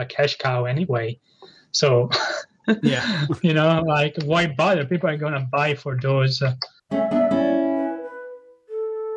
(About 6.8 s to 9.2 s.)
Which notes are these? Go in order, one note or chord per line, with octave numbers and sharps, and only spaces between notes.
A3 C#4 E5
B3 D4 E5
C#4 E4 D5
B4
B4
A4